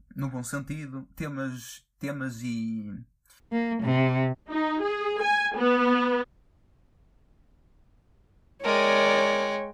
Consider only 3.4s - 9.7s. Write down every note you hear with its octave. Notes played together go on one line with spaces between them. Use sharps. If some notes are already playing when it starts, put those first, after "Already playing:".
A#3
C3
D#4
G#4
G#5
B3
G#3 A#4 C#5 D5 G5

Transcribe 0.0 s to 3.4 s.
no bom sentido temas, temas e,